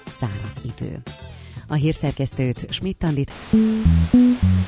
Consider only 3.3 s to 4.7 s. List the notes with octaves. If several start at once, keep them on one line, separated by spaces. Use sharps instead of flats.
A3
E2
B3
F#2